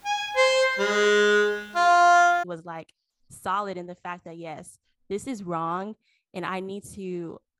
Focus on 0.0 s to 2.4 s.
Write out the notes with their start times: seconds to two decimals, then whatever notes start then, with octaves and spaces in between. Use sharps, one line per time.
0.05 G#5
0.36 C5
0.79 G#3
1.76 F4